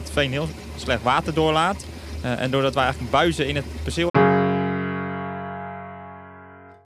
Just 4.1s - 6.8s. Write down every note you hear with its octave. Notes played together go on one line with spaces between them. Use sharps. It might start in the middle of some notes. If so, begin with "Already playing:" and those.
F#2 C#3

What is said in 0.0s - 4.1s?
het veen heel slecht water doorlaat. en doordat wij eigenlijk buizen in het perceel